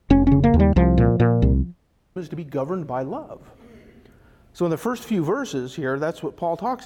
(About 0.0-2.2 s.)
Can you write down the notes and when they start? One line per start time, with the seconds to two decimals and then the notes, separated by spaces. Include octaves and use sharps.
0.10 F1 C#4
0.27 C#3 C#4
0.44 A#3
0.54 D#2
0.60 G3
0.76 C2 F3
0.98 A#2
1.20 A#2
1.42 C2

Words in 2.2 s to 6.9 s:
is to be governed by love. So in the first few verses here, that's what Paul talks